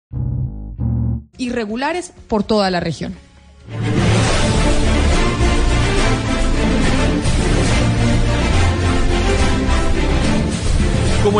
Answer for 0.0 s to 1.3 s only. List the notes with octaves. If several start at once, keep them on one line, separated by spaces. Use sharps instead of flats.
G1 C2
G#1
D2 A#2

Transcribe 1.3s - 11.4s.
irregulares por toda la región. Como